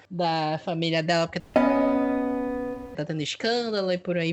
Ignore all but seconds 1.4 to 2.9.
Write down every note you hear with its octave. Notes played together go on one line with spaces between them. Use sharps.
B3 C#4 D#5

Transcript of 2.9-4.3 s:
tá tendo escândalo e por aí